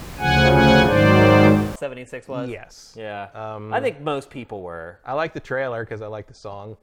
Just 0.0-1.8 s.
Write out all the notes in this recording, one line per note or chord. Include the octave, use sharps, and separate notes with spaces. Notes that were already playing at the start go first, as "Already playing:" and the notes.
D2 C#3 F3 F#5 G#5
F#5 G#5
G#2 D#3 F#3 C5 D5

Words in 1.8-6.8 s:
76 was. yes. Yeah. Um, I think most people were. I like the trailer because I like the song.